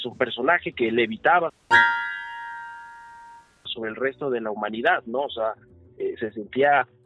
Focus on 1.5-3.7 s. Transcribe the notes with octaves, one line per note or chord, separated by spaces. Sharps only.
A#5 F6 G6 G#6 A#6 B6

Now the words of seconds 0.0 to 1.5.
es un personaje que levitaba